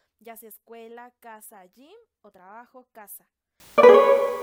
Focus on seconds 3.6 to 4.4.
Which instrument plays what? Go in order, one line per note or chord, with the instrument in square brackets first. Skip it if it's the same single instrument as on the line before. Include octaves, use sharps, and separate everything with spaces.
[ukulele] D5
B4
G#4
C#5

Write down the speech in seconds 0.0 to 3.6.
ya sea escuela, casa, gym o trabajo, casa.